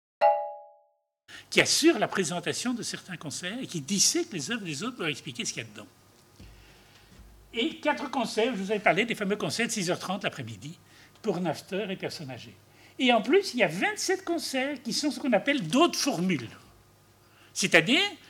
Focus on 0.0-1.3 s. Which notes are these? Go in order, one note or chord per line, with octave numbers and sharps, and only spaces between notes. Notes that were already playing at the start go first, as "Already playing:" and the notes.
D5 E5 G#5